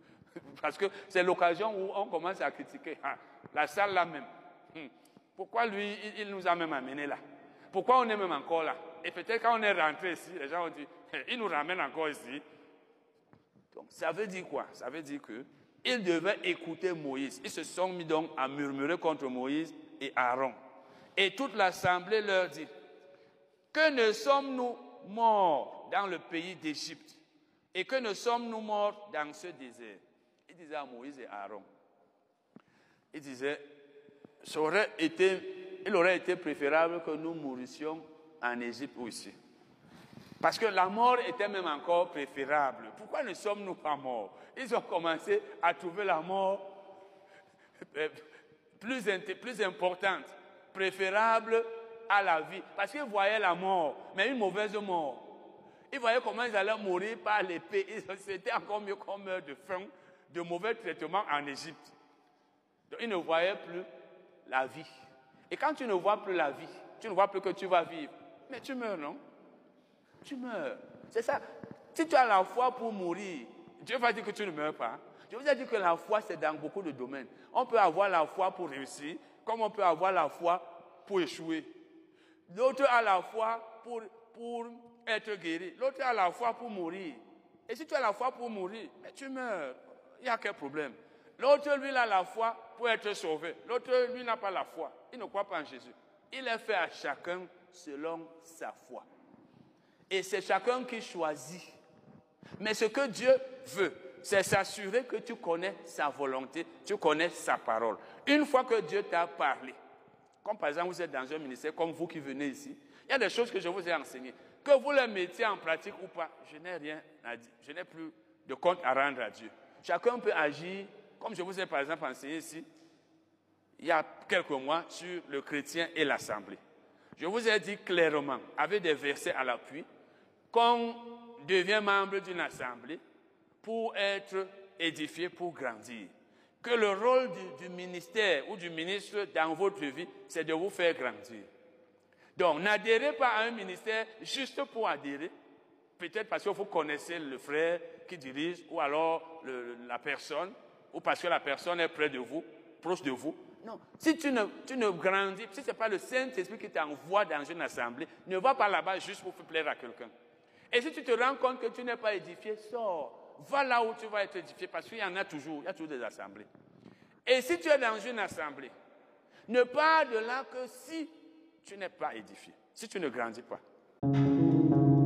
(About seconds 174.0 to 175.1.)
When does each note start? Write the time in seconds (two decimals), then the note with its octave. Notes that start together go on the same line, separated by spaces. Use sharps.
174.03 C#3
174.25 C#3
174.38 E3
174.49 D#3
174.72 C#3